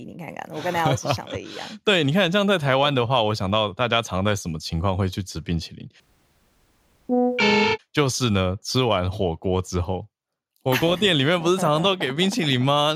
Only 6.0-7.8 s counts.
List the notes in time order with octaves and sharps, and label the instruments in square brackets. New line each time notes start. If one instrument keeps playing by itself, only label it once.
[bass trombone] B3
[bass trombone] G#3 [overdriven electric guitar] A4 A#4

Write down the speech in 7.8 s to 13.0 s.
就是呢，吃完火锅之后，火锅店里面不是常常都给冰淇淋吗？